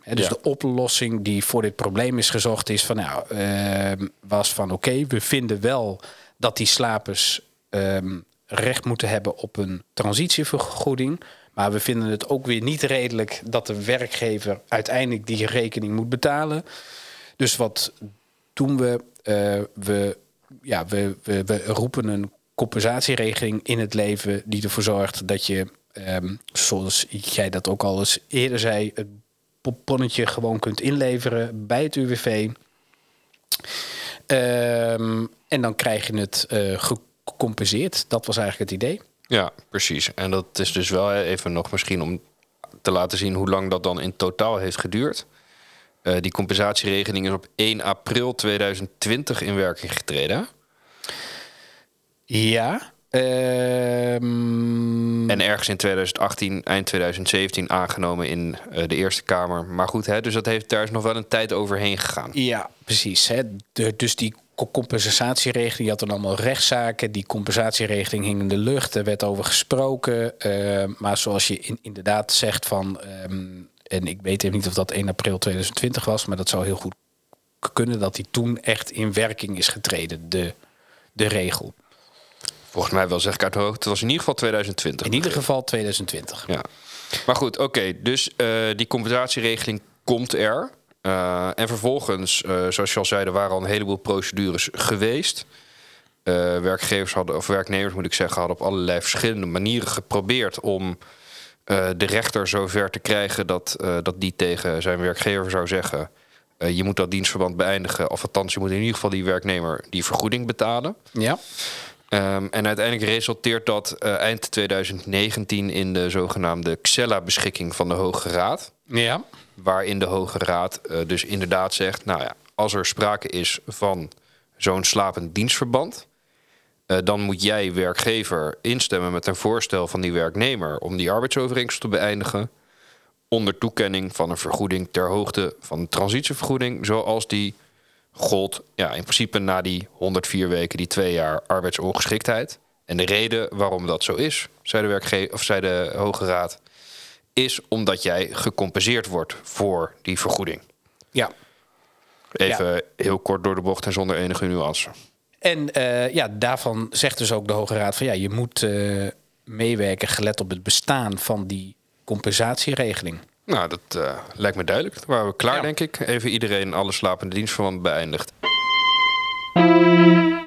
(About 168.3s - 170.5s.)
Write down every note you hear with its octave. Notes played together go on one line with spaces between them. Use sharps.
C6
F3 E4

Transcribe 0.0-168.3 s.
Dus Ja. de oplossing die voor dit probleem is gezocht is van nou, ehm, was van oké, we vinden wel dat die slapers ehm, recht moeten hebben op een transitievergoeding. Maar we vinden het ook weer niet redelijk dat de werkgever uiteindelijk die rekening moet betalen. Dus wat doen we? Eh, we, ja, we, we, we roepen een compensatieregeling in het leven die ervoor zorgt dat je, ehm, zoals jij dat ook al eens eerder zei, het ponnetje gewoon kunt inleveren bij het UWV. Ehm, en dan krijg je het eh, gecompenseerd. Dat was eigenlijk het idee. Ja, precies. En dat is dus wel even nog misschien om te laten zien hoe lang dat dan in totaal heeft geduurd. Eh, die compensatieregeling is op 1 april 2020 in werking getreden. Ja. Ehm, En ergens in 2018, eind 2017 aangenomen in eh, de Eerste Kamer. Maar goed, hè, dus dat heeft, daar is nog wel een tijd overheen gegaan. Ja, precies. Hè. De, dus die co- compensatieregeling, je had dan allemaal rechtszaken. Die compensatieregeling hing in de lucht, er werd over gesproken. eh, maar zoals je in, inderdaad zegt van... ehm, en ik weet even niet of dat 1 april 2020 was... maar dat zou heel goed kunnen dat die toen echt in werking is getreden, de, de regel. Volgens mij wel, zeg ik uit hoogte. Het was in ieder geval 2020. In ieder geval 2020. Ja. Maar goed, oké. dus eh, die compensatieregeling komt er. Eh, en vervolgens, eh, zoals je al zei, er waren al een heleboel procedures geweest. Werkgevers hadden, of werknemers moet ik zeggen, hadden op allerlei verschillende manieren geprobeerd om de rechter zover te krijgen dat, dat die tegen zijn werkgever zou zeggen: je moet dat dienstverband beëindigen. Of althans, je moet in ieder geval die werknemer die vergoeding betalen. Ja. Ehm, en uiteindelijk resulteert dat eh, eind 2019 in de zogenaamde Xella-beschikking van de Hoge Raad. Ja. Waarin de Hoge Raad eh, dus inderdaad zegt: Nou ja, als er sprake is van zo'n slapend dienstverband. eh, dan moet jij, werkgever, instemmen met een voorstel van die werknemer om die arbeidsovereenkomst te beëindigen. Onder toekenning van een vergoeding ter hoogte van de transitievergoeding, zoals die gold ja, in principe na die 104 weken, die twee jaar arbeidsongeschiktheid. En de reden waarom dat zo is, zei de, werkge of zei de Hoge Raad, is omdat jij gecompenseerd wordt voor die vergoeding. Ja. Even heel kort door de bocht en zonder enige nuance. En eh, ja, daarvan zegt dus ook de Hoge Raad van ja, je moet eh, meewerken gelet op het bestaan van die compensatieregeling. Nou, dat eh, lijkt me duidelijk. Dan waren we klaar, Ja. denk ik. Even iedereen alle slapende dienstverband beëindigd.